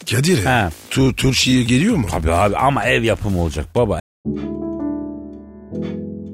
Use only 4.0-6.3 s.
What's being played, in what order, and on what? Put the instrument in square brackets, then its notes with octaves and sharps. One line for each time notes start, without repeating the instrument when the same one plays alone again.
[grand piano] D2 D3 G#3 F#4
E4
E4
D4
F#2 E3 G#3 B3